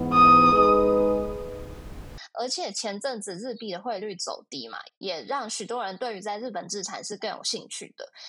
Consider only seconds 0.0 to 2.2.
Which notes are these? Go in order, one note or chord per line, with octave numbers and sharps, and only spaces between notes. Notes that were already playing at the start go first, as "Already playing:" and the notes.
Already playing: G#2 E3 B3
D#6
G#3 D#4 G#4 B4 D#5